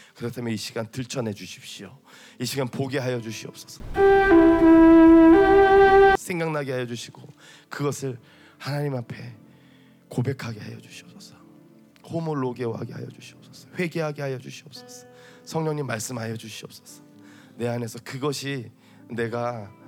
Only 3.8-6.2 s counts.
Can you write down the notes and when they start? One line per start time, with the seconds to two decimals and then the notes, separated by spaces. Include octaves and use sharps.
3.97 G4
4.31 E4
4.64 E4
5.33 G4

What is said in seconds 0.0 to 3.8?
그렇다면 이 시간 들춰내 주십시오. 이 시간 보게 하여 주시옵소서.